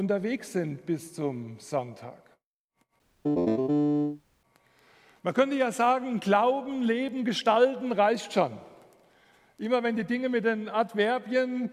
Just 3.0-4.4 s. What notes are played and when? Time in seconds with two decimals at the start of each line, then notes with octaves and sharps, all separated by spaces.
3.25 D3
3.36 F2
3.47 A2
3.57 C3
3.68 D3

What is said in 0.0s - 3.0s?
unterwegs sind bis zum Sonntag.